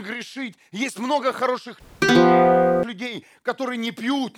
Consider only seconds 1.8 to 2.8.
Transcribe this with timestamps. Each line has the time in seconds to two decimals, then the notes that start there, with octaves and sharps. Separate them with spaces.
2.02 G4
2.09 B3
2.15 F3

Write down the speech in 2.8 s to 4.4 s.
людей, которые не пьют,